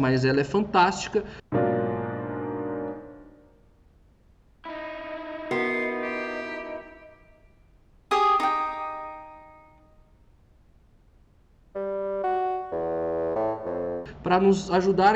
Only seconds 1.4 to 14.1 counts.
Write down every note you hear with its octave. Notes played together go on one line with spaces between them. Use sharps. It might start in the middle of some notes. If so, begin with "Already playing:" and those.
G#2 B2 F#3 A#3 D4 F4
D#4 E4
B3 F#4 A#4 C6
G4
G4 G#4 G#5 D#6
D#4 G5
G3
F#4
E2
A2
F2